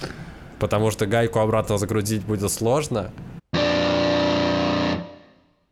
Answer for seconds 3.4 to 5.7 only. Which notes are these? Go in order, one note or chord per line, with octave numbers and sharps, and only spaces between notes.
F2 D4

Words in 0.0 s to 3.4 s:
Потому что гайку обратно загрузить будет сложно,